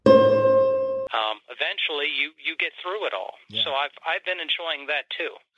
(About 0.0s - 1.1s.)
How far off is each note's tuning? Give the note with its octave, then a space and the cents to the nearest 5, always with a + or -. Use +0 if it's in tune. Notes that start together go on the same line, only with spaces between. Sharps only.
C5 +25